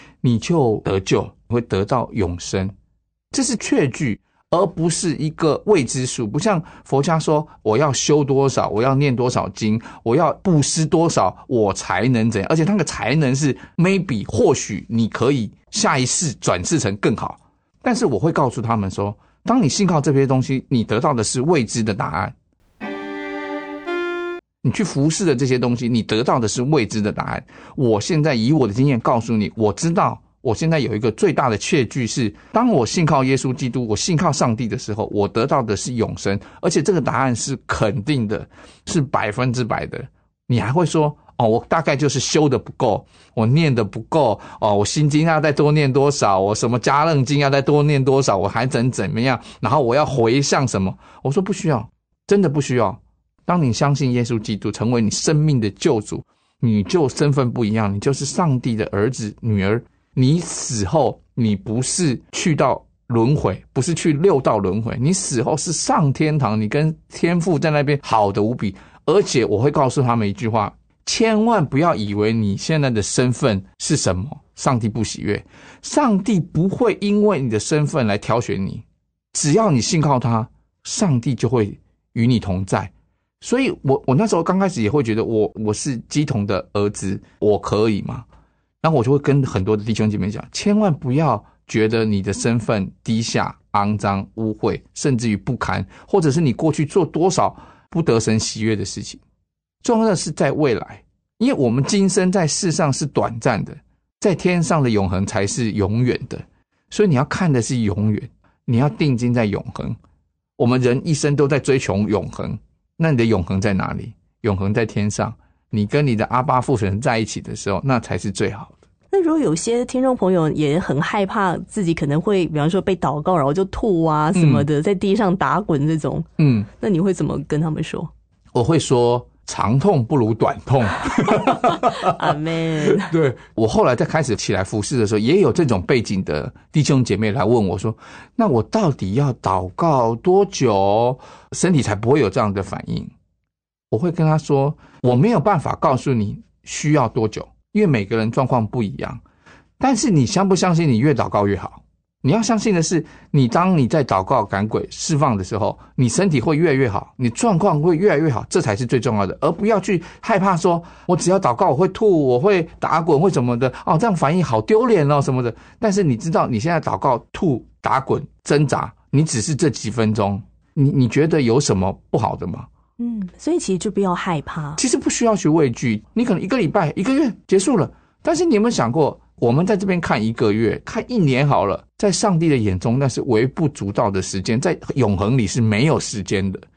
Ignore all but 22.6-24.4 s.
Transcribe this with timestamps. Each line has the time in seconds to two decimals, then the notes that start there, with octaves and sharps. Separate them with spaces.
22.81 D4 G4
23.87 F4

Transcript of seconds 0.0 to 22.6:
你就得救，你会得到永生，这是确据。而不是一个未知数，不像佛家说我要修多少，我要念多少经，我要布施多少，我才能怎样？而且那个才能是 maybe 或许你可以下一世转世成更好。但是我会告诉他们说，当你信靠这些东西，你得到的是未知的答案。